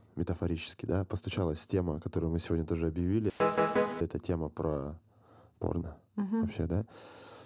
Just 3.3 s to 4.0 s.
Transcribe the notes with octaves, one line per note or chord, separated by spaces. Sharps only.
E3 G#3
E3 G#3
G#3 B3